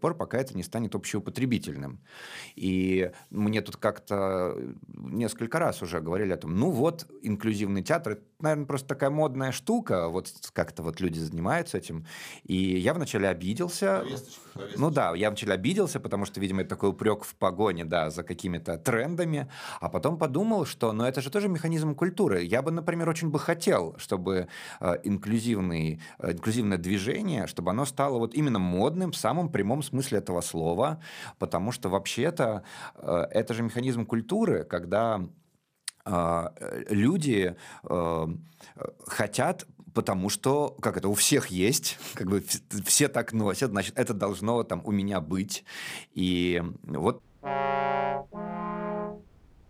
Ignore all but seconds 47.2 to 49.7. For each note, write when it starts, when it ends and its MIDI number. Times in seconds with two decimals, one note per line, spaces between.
47.44 48.18 49
47.44 48.18 55
48.34 49.19 53
48.34 49.19 56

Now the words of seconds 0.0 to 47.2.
пор, пока это не станет общеупотребительным. И мне тут как-то несколько раз уже говорили о том, ну вот, инклюзивный театр, это, наверное, просто такая модная штука, вот как-то вот люди занимаются этим. И я вначале обиделся. Повесточка, повесточка. Ну да, я вначале обиделся, потому что, видимо, это такой упрек в погоне, да, за какими-то трендами, а потом подумал, что, ну это же тоже механизм культуры. Я бы, например, очень бы хотел, чтобы э, инклюзивный, э, инклюзивное движение движение, чтобы оно стало вот именно модным в самом прямом смысле этого слова, потому что вообще-то э, это же механизм культуры, когда э, люди э, хотят потому что, как это, у всех есть, как бы все так носят, значит, это должно там у меня быть. И вот